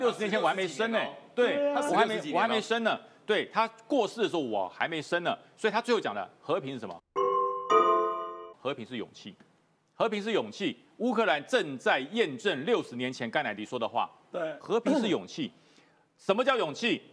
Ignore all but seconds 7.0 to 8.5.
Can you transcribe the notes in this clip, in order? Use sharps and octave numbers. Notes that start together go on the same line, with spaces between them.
G4 B4 C6
F4 A4 C5 E5 C6 D#6